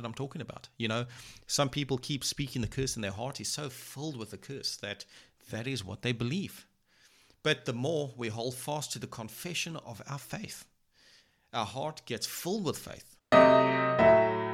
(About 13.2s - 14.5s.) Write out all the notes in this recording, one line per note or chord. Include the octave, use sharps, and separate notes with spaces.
C3 F#3 A3 D#5
A2 F#3 A3 E5